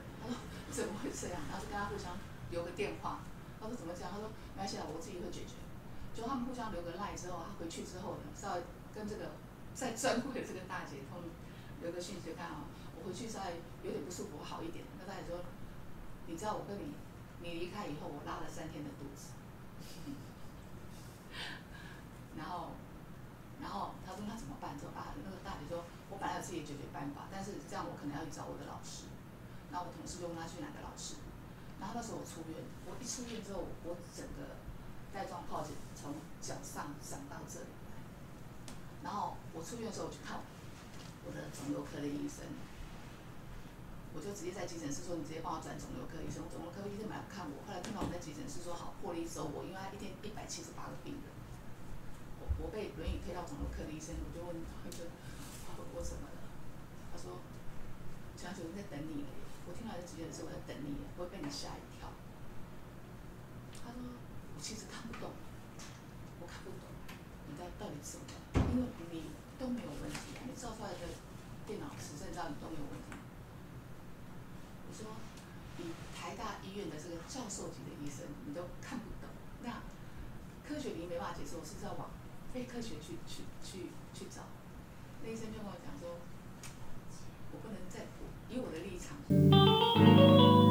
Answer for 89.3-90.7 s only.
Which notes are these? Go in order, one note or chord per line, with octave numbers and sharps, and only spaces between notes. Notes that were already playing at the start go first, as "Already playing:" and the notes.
Already playing: F#2 D3 G3
G4
A4
A#4
G#2 D#3 F#3 A#3 A4
A#4
C#5
C#5
B4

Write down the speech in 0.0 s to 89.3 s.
他说怎么会这样？然后就跟他互相留个电话。他说怎么这样？他说没关系啊，我自己会解决。就他们互相留个赖之后，他回去之后呢，稍微跟这个在专柜的这个大姐通留个讯息，看啊，回去稍微有点不舒服，好一点。那大姐说，你知道我跟你你离开以后，我拉了三天的肚子。然后。然后他说那怎么办？怎么办？那个大姐说，我本来有自己解决办法，但是这样我可能要去找我的老师。然后我同事就问他去哪个老师。然后那时候我出院，我一出院之后，我整个带状疱疹从脚上长到这里来。然后我出院的时候，我去看我的肿瘤科的医生，我就直接在急诊室说，你直接帮我转肿瘤科医生。肿瘤科医生来看我，后来听到我在急诊室说好，破例收我，因为他一天一百七十八个病人。我我被轮椅推到肿瘤科的医生，我就问他就我我怎么了？他说，小九在等你。我听到这急诊室我在等你，我会被你吓一跳。他说，我其实看不懂，我看不懂你在到底怎么，因为你都没有问题，你照出来的电脑实证照你都没有问题。我说，你台大医院的这个教授级的医生你都看不懂，那科学你没办法解释，我是在往。非科学去去去去找，那医生就跟我讲说，我不能再以我的立场，